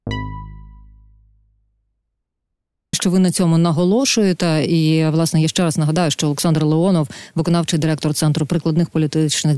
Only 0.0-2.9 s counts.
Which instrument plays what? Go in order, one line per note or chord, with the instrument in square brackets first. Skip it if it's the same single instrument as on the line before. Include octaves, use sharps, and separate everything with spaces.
[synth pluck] G#1 B5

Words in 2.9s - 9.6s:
так. що ви на цьому наголошуєте. І власне я ще раз нагадаю, що Олександр Леонов, виконавчий директор центру прикладних політичних